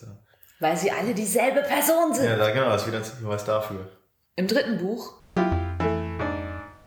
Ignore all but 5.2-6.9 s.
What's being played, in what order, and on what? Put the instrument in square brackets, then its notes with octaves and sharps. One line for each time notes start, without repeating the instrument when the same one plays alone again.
[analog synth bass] F#3 [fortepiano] E4 F4 G4
[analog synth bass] F2
[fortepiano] E3 A3
G#2 D4